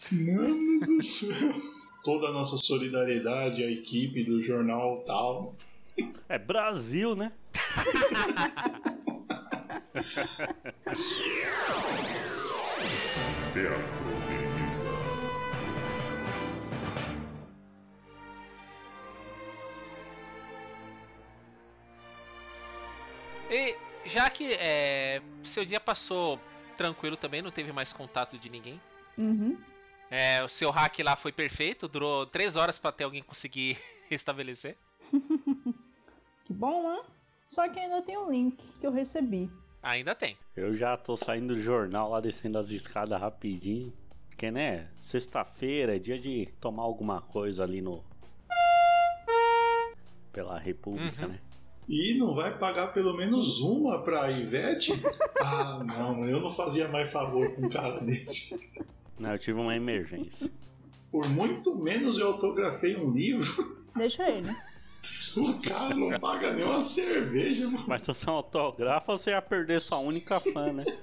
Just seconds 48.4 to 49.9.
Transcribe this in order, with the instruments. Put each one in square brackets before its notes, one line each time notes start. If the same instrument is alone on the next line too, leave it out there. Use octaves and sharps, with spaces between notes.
[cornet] F5
A#4